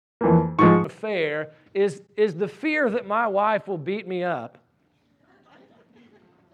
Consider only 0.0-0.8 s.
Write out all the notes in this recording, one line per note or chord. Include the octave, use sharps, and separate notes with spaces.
F2 E3 A#3
G#2 F3 G#3 C#6